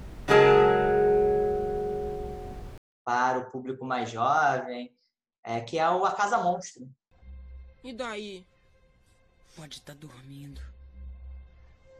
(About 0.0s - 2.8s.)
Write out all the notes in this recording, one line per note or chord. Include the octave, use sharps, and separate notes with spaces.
C#3 F#3 G#3 G#4 A#4 A5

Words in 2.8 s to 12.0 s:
para o público mais jovem, é, que é o A Casa Monstro. E daí? Pode estar tá dormindo.